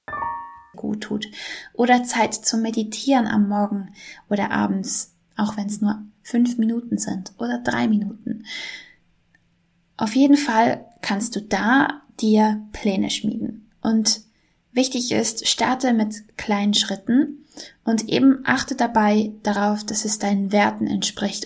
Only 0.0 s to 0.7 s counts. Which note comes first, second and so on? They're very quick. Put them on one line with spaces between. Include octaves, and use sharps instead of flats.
A6 D6 C#6 A#5